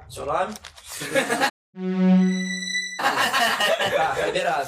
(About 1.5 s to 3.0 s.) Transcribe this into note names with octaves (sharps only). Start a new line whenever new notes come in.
F#3
B6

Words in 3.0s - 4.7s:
tá, liberado.